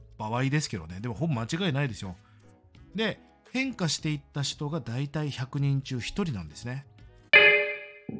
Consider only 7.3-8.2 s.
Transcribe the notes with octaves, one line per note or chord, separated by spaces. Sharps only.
G#4 D5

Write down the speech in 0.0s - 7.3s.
場合ですけどね。でもほぼ間違いないですよ。で、変化していった人が大体100人中1人なんですね。